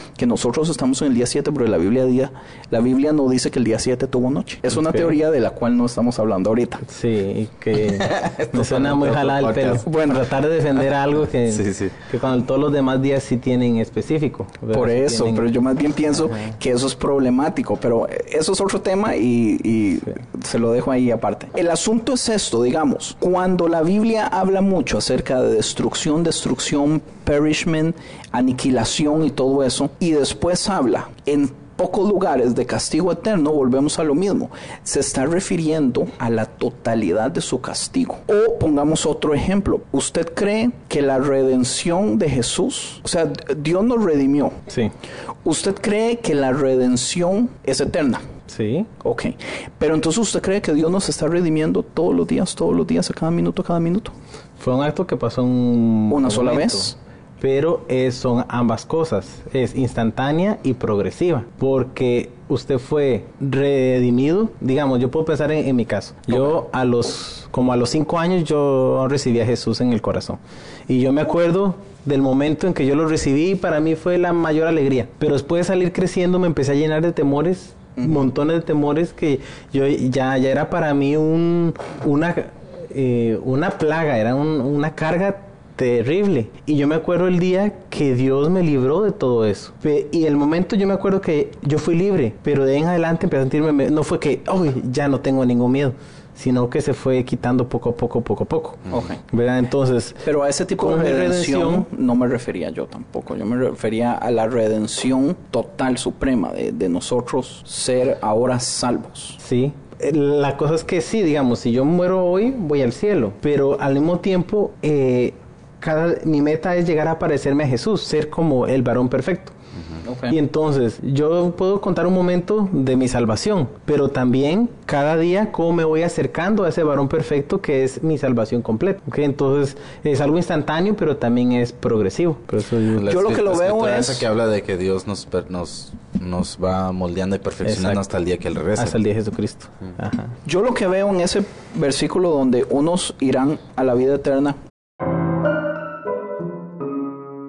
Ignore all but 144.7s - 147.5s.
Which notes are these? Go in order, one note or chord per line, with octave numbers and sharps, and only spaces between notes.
A1 F#2 C3 E3 C5 F#5
D4 D#4 D5 F6 F#6
E6
G#3 B4 D5
F3
C#3 D#6